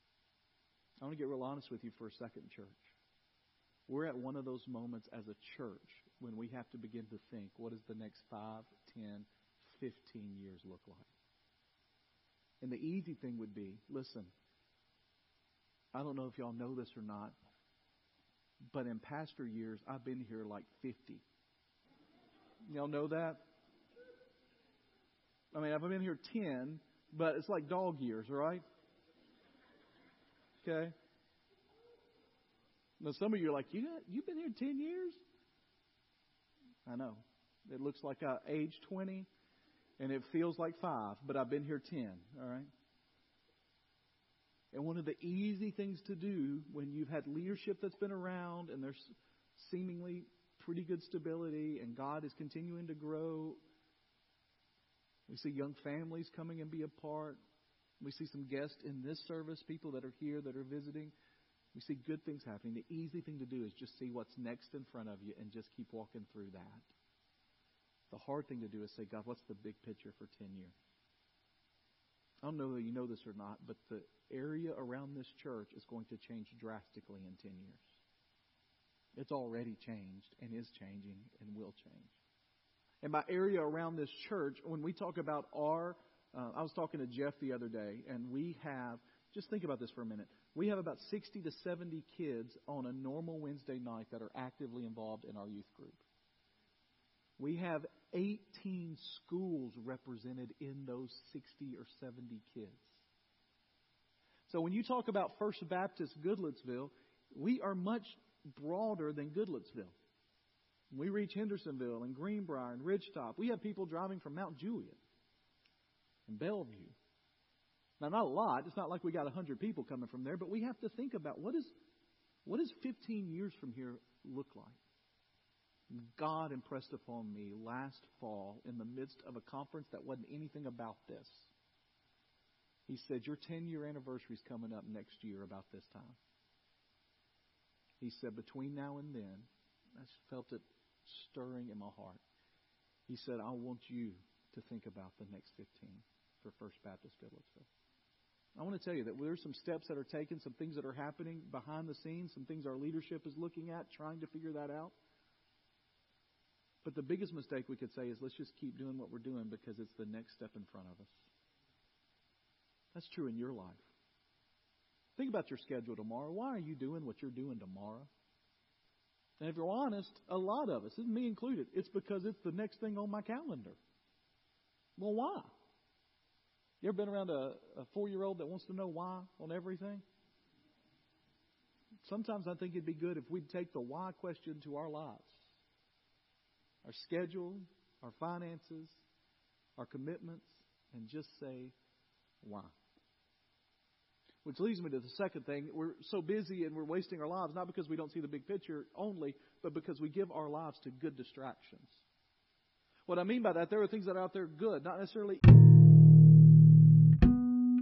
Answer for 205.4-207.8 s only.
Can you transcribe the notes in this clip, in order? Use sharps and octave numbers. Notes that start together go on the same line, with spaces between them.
A#2 D#3
B3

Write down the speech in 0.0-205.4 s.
I want to get real honest with you for a second, church. We're at one of those moments as a church when we have to begin to think what does the next 5, 10, 15 years look like? And the easy thing would be listen, I don't know if y'all know this or not, but in pastor years, I've been here like 50. Y'all know that? I mean, I've been here 10, but it's like dog years, right? Okay? Now, some of you are like, you got, you've been here 10 years? I know. It looks like I aged 20 and it feels like five, but I've been here 10, all right? And one of the easy things to do when you've had leadership that's been around and there's seemingly pretty good stability and God is continuing to grow, we see young families coming and be a part. We see some guests in this service, people that are here that are visiting. We see good things happening. The easy thing to do is just see what's next in front of you and just keep walking through that. The hard thing to do is say, God, what's the big picture for 10 years? I don't know that you know this or not, but the area around this church is going to change drastically in 10 years. It's already changed and is changing and will change. And by area around this church, when we talk about our, uh, I was talking to Jeff the other day, and we have, just think about this for a minute. We have about 60 to 70 kids on a normal Wednesday night that are actively involved in our youth group. We have 18 schools represented in those 60 or 70 kids. So when you talk about First Baptist Goodlettsville, we are much broader than Goodlettsville. We reach Hendersonville and Greenbrier and Ridgetop. We have people driving from Mount Juliet and Bellevue. Now, not a lot. It's not like we got 100 people coming from there, but we have to think about what, is, what does 15 years from here look like? God impressed upon me last fall in the midst of a conference that wasn't anything about this. He said, Your 10 year anniversary is coming up next year about this time. He said, Between now and then, I felt it stirring in my heart. He said, I want you to think about the next 15 for First Baptist Goodlettsville. I want to tell you that there's some steps that are taken, some things that are happening behind the scenes, some things our leadership is looking at, trying to figure that out. But the biggest mistake we could say is let's just keep doing what we're doing because it's the next step in front of us. That's true in your life. Think about your schedule tomorrow. Why are you doing what you're doing tomorrow? And if you're honest, a lot of us, me included, it's because it's the next thing on my calendar. Well, why? You ever been around a, a four year old that wants to know why on everything? Sometimes I think it'd be good if we'd take the why question to our lives our schedule, our finances, our commitments, and just say, why? Which leads me to the second thing. We're so busy and we're wasting our lives, not because we don't see the big picture only, but because we give our lives to good distractions. What I mean by that, there are things that are out there good, not necessarily